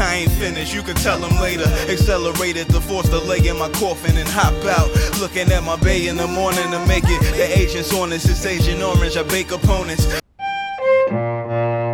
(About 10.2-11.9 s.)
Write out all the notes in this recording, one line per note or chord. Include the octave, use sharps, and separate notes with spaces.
G5
C5
A#2
A#2